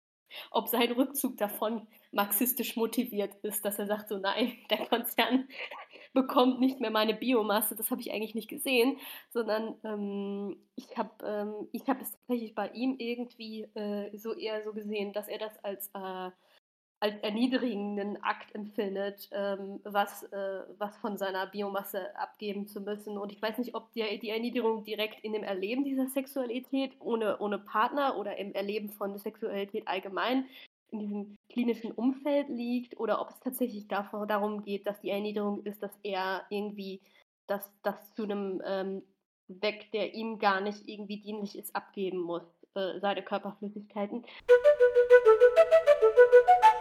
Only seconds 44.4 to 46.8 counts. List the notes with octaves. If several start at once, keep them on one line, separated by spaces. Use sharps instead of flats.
B4
D5
B4
B4
B4
A4
B4
E5
E5
D5
A4
B4
B4
F#5
A5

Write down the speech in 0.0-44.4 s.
ob sein Rückzug davon marxistisch motiviert ist, dass er sagt, so nein, der Konzern bekommt nicht mehr meine Biomasse, das habe ich eigentlich nicht gesehen, sondern ähm, ich habe ähm, hab es tatsächlich bei ihm irgendwie äh, so eher so gesehen, dass er das als äh, als erniedrigenden Akt empfindet, ähm, was, äh, was von seiner Biomasse abgeben zu müssen. Und ich weiß nicht, ob die, die Erniedrigung direkt in dem Erleben dieser Sexualität ohne, ohne Partner oder im Erleben von Sexualität allgemein in diesem klinischen Umfeld liegt oder ob es tatsächlich davor, darum geht, dass die Erniedrigung ist, dass er irgendwie das, das zu einem ähm, Weg, der ihm gar nicht irgendwie dienlich ist, abgeben muss äh, seine Körperflüssigkeiten.